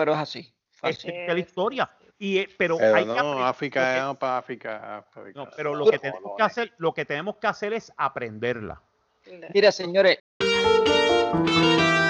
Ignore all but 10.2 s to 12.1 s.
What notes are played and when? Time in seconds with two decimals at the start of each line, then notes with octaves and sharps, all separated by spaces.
10.40 G3 A#4
10.64 A4
10.86 D4 A#4
11.09 F4
11.33 E3
11.48 A4
11.56 E3
11.63 A#4
11.78 E4 G4